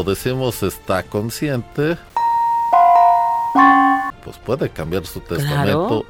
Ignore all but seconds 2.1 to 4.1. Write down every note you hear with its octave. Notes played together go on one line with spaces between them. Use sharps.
A#5
F5 F#5 B5 C6
A#5
C#4 F#5 G5 C6 C#6 A6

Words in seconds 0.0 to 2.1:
decimos, está consciente,